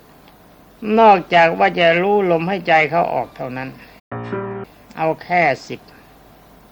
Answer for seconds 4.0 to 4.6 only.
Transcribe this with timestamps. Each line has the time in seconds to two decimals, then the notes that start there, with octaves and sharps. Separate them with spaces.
4.11 A#1
4.32 G3